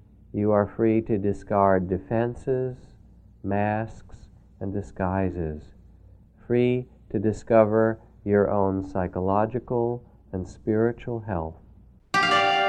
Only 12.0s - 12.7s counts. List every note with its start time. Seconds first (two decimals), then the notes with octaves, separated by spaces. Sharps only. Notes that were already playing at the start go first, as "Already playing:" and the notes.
12.14 G4
12.23 F5
12.31 D5